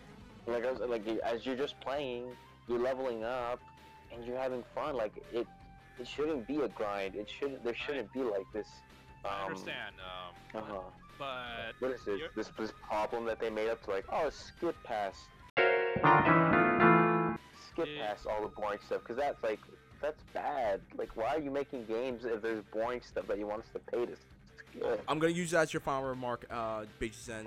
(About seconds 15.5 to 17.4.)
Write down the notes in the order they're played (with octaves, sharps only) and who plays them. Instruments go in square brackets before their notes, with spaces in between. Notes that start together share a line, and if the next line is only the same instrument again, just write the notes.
[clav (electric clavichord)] F#4 A#4 C5 C#5 E5 F5
D3 D#3 D4 F4 G5 A#5
E3 C#4 D#4 B4 E5
A3 B3 F4
E3 A3 F4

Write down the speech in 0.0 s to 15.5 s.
like like as you're just playing, you're leveling up, and you're having fun. Like it, it shouldn't be a grind. It should there shouldn't be like this. Um, I understand, um, Uh huh. but What is this? This this problem that they made up to like oh skip past,